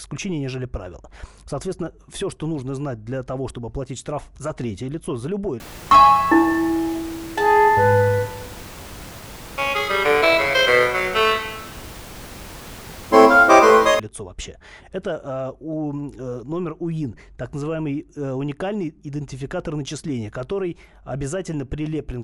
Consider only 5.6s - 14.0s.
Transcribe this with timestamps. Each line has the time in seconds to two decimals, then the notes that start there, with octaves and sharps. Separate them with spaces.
5.91 G1 E5 G#5 C#6 E6
6.31 E4
7.38 G#4 A5
7.77 G#2 B4
9.58 C#4
9.75 G#4
9.90 G3
10.05 D3
10.22 E4
10.39 C#3
10.54 C5
10.67 B2
10.94 F#3
11.14 A3
13.12 A3 C4 E4 C#5 C6
13.30 F5
13.49 E4 G4 C5 C#5 D#5 D6
13.62 A3 B4 C6
13.85 C#5 D#5 C6 D#6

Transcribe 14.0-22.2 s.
лицо вообще, это а, у, а, номер УИН, так называемый а, уникальный идентификатор начисления, который обязательно прилеплен